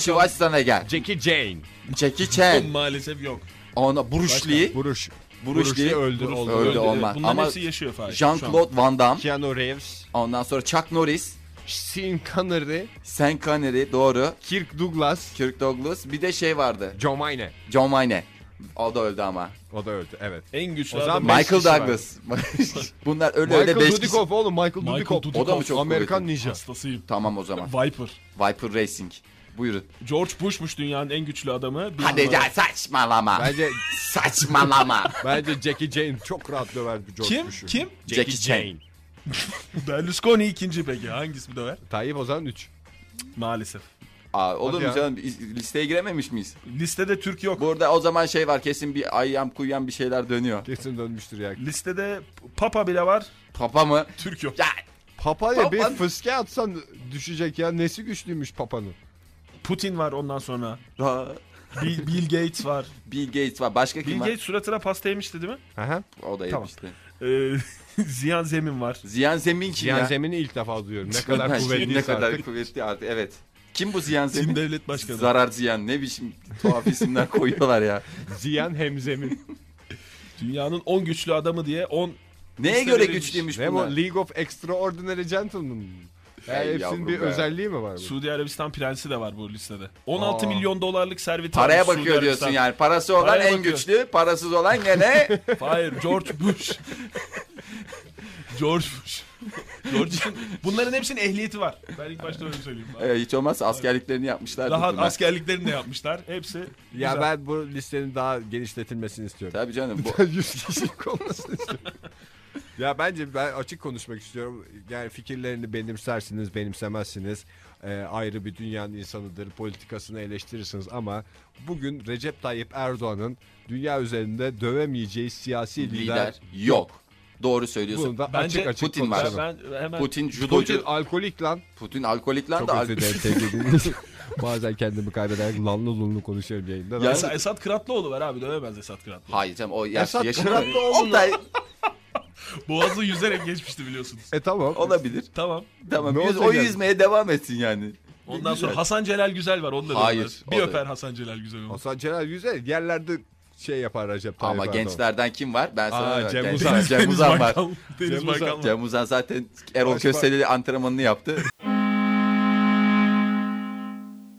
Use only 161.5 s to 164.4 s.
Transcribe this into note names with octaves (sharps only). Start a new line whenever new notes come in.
G#3 C4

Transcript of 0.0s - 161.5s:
Schwarzenegger, Jackie Jane. Jackie Chan, Maalesef yok. ona Bruce Lee, Buruş. Bruce Bruce Lee öldü. Öldü, öldü. olmaz. Bunların Ama hepsi yaşıyor Fahir. Jean-Claude Van Damme, Keanu Reeves. ondan sonra Chuck Norris, Sean Connery. Sean Connery doğru, Kirk Douglas. Kirk Douglas, bir de şey vardı, John Mayne. John Mayne. O da öldü ama. O da öldü evet. En güçlü O zaman adam. Michael. Douglas. Bunlar öyle Michael öyle beş kişi. Dudikoff oğlum Michael, Michael Dudikoff. Dudikoff. O da mı çok Amerikan kuvvetli? Ninja. Hastasıyım. Tamam o zaman. Viper. Viper Racing. Buyurun. George Bush'muş dünyanın en güçlü adamı. Bir Hadi numara. ya saçmalama. Bence Saçmalama. bence Jackie Jane çok rahat döver George Kim? Bush'u. Kim? Jackie Chan. Berlusconi ikinci peki. Hangisi döver? Tayyip o zaman 3. Maalesef. Aa, olur Hadi mu ya. canım? Listeye girememiş miyiz? Listede Türk yok. Burada o zaman şey var kesin bir ayyam kuyyam bir şeyler dönüyor. Kesin dönmüştür ya. Listede Papa bile var. Papa mı? Türk yok. Ya Papa ya bir Papan- fıske atsan düşecek ya. Nesi güçlüymüş Papa'nın? Putin var ondan sonra. Bill, Bill Gates var. Bill Gates var. Başka Bill kim var? Gates suratına pasta yemişti değil mi? Aha. O da Tamam. yemişti. Ee, Ziyan Zemin var. Ziyan Zemin kim Cihan ya? Zemin'i ilk defa duyuyorum. Ne kadar kuvvetliyse ne kadar artık. kuvvetli artık. Evet. Kim bu Ziyan Çin Zemin? devlet başkanı. Zarar Ziyan. Ne biçim tuhaf isimler koyuyorlar ya. Ziyan Hemzemin. Dünyanın 10 güçlü adamı diye 10 Neye göre verilmiş. güçlüymüş ne bu? bunlar? League of Extraordinary Gentlemen. Mi? Ya Ey hepsinin bir be. özelliği mi var? bu? Suudi Arabistan prensi de var bu listede. 16 Aa. milyon dolarlık serveti Paraya var Suudi bakıyor diyorsun Arabistan. yani. Parası olan Paraya en bakıyor. güçlü, parasız olan gene Hayır George Bush. George Bush. George Bush'un bunların hepsinin ehliyeti var. Ben ilk başta öyle söyleyeyim. Ee, hiç olmazsa askerliklerini yapmışlar. Rahat askerliklerini de yapmışlar. Hepsi Ya güzel. ben bu listenin daha genişletilmesini istiyorum. Tabii canım. Bu, 100 kişilik olmasını istiyorum. Ya bence ben açık konuşmak istiyorum. Yani fikirlerini benimsersiniz, benimsemezsiniz. Ee, ayrı bir dünyanın insanıdır. Politikasını eleştirirsiniz ama bugün Recep Tayyip Erdoğan'ın dünya üzerinde dövemeyeceği siyasi lider, lider yok. Doğru söylüyorsun. Bunu da Bence açık açık Putin var. konuşalım. ben, ben hemen Putin Putin judocu. alkolik lan. Putin alkolik lan Çok da dinleyiciler. Bazen kendimi kaybederek lanlı lunlu konuşuyorum yayında. Ya- Esat, Kıratlıoğlu var abi dövemez Esat Kıratlıoğlu. Hayır canım o yaş, Esat yaşını... Kıratıoğlu'nu- Oktay, Boğazı yüzerek geçmişti biliyorsunuz. E tamam. olabilir. Tamam. Tamam. Ne Yüz, olacak o yani? yüzmeye devam etsin yani. Ondan sonra. Hasan Celal Güzel var. Onu da Hayır, o Bir da- öper Hasan Celal Güzel onu. Hasan Celal Güzel yerlerde şey yapar Recep Tayyip Ama Erdoğan. gençlerden kim var? Ben sana Aa, Cem Uzan. Cem Uzan var. Baykal, Deniz Cem Uzan. Baykal var. Cem Uzan zaten Erol Başka- Köseli antrenmanını yaptı.